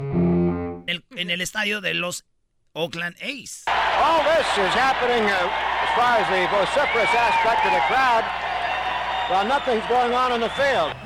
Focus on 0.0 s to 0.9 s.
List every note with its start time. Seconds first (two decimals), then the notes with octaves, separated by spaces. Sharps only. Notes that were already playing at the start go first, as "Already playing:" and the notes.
Already playing: C#3
0.12 F2 F3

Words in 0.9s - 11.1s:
el, en el estadio de los Oakland A's. All this is happening uh, as far as the vociferous aspect of the crowd. Well, nothing's going on in the field.